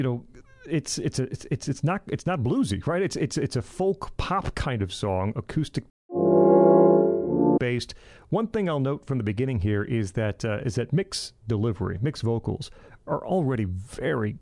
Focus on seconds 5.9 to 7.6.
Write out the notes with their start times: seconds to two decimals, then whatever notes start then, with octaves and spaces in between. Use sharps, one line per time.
6.12 G2 E3 A3 C#4 F4
7.23 D2 C#3 F3 A#3 D4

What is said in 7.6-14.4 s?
based. One thing I'll note from the beginning here is that uh, is that Mick's delivery, Mick's vocals are already very